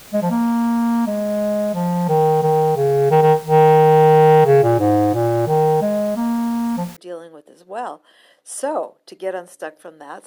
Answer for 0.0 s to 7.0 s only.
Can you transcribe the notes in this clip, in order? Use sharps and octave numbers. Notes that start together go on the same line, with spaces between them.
G#3
F3
A#3
G#3
F3
D#3
D#3
C#3
D#3
D#3
D#3
C#3
A#2
G#2
A#2
D#3
G#3
A#3
F3